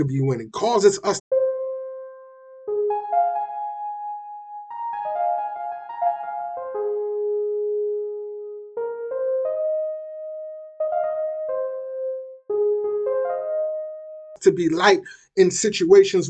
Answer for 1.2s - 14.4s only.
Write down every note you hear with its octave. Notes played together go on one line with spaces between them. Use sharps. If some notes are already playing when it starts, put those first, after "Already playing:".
C5
G#4
G#5
F5
G#5
A#5
G#5
D#5
F5
G#5
F5
G#5
A#5
F5
G#5
F5
F5
C5
G#4
A#4
C5
D#5
D#5
F5
D#5
C5
G#4
G#4
C5
F5
D#5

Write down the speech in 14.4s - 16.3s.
to be light in situations